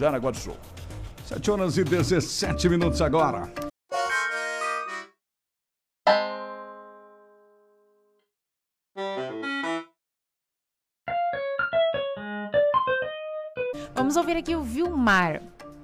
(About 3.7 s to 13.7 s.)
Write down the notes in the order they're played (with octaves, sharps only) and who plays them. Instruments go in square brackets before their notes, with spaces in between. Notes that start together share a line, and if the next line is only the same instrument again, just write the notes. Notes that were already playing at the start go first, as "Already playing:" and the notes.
[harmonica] F4 F#4 A#4 [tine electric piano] C#5 F5 [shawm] C#6
[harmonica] A3 G#5 C6 [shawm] A#4 [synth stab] G6 [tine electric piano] C#7
[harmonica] A#3 F4 D#5
[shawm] G4 [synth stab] D#6
[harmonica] G3 E4 [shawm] F#4
[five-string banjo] G#3 C4 A5 B5
[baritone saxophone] G3
C3
A2
C#4
E3
[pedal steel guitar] F5
C#5
F6
E5
C#5
G#3
D5
C6
C5
D#5
B4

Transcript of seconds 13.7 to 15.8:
Vamos ouvir aqui o Vilmar.